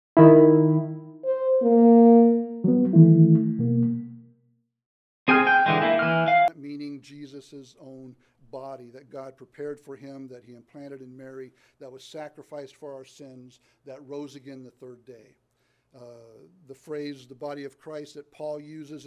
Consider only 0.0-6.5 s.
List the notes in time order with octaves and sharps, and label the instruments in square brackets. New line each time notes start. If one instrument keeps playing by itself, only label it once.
[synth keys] D#3 E4
[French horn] C5
A#3
[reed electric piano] F#3 B3
D#3 E3 A3 E4
B2 A#3
[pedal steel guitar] C4 G#4 G5 G#5 F6
G5
D3 E3 G#3
A#3 E4
E3 F6
F5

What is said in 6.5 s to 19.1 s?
it meaning Jesus' own body that God prepared for him, that he implanted in Mary, that was sacrificed for our sins, that rose again the third day. Uh, the phrase the body of Christ that Paul uses